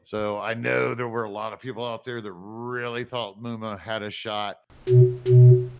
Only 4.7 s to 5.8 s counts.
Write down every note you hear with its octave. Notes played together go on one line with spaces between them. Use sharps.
B2
B2